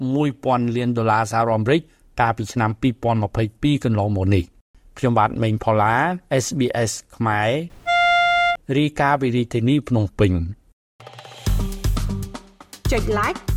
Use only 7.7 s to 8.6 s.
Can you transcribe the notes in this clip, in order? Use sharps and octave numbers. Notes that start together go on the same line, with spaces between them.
F5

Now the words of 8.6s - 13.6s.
រីកាវិរិទ្ធនីភ្នំពេញ ចុច like